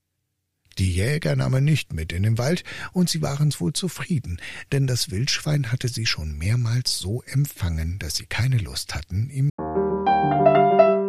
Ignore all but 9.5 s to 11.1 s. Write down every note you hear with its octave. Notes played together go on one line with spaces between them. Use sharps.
D#2
G3
G3
D#2 G5
D3
F5
G3
E5
G3 F5
G3
E5
G3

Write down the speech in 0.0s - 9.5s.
Die Jäger nahmen nicht mit in den Wald, und sie waren wohl zufrieden, denn das Wildschwein hatte sie schon mehrmals so empfangen, dass sie keine Lust hatten, ihm